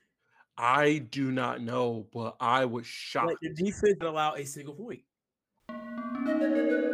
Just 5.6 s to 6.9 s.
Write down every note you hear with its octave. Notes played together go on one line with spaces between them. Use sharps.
A#3
B3
C#4
D#4 D#5
C#5
A#4 C#5
B4